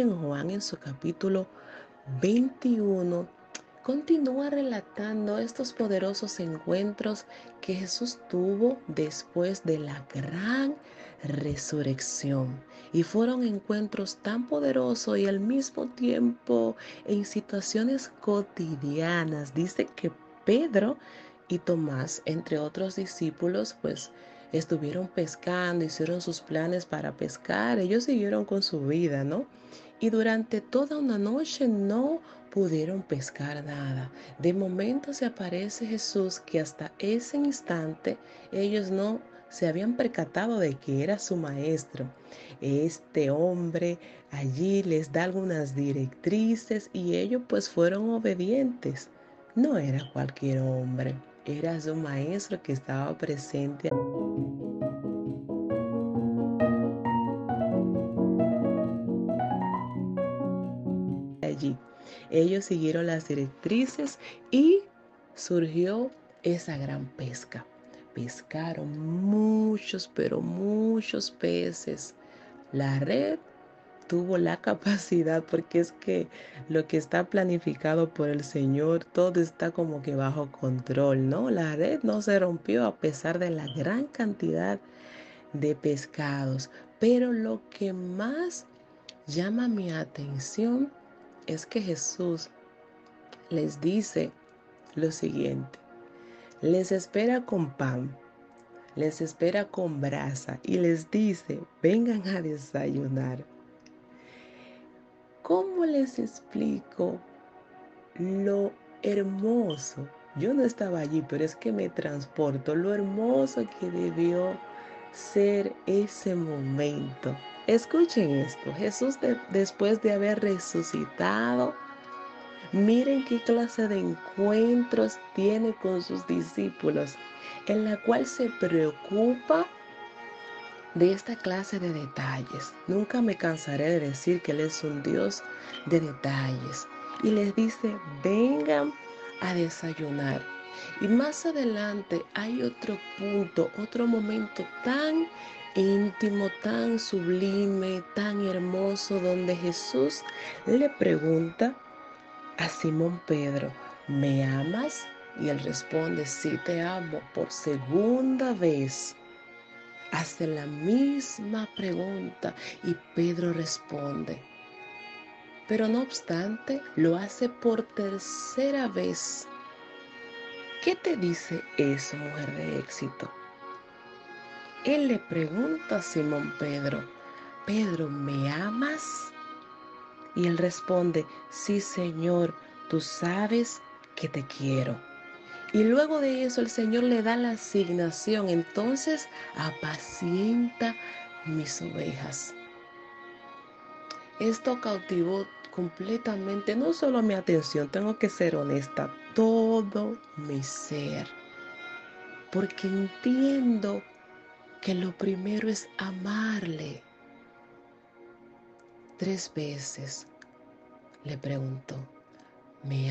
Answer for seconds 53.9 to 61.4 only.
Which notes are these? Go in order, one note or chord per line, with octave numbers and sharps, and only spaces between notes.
C#3 B4
G#3 B3 E4
C#3
G#3 B3 E4
C#3 D#5
G#3 B3 E4
C#3
G#3 B3 E4
A#2 C#5
A#3 C#4
A#2
A#3 C#4
A#2 D#5
A#3 C#4
A#2 A#5
A#3 C#4
A#2 F#5
E5
F#3 A#3 C#4 E4 C#5
A#2 C#5
F#3 A#3 C#4 E4
A#2 E5
D#5
F#3 A#3 C#4 E4 C#5
D#5
A#2
F#3 A#3 C#4 E4
B2 E5
F#5
F#3 C#4 G#5
A#5
B2 B5
F#3 C#4
B2 C#5
F#3 C#4
B2
F#3 C#4
C#3